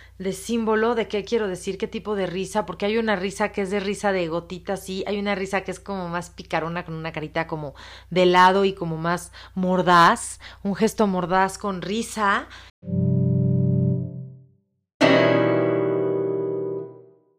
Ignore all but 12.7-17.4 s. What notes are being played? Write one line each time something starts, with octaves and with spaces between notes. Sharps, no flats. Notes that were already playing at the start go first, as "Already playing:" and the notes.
G2 C3 F3 G3
B2 D#3 E3 G3 C#4 E4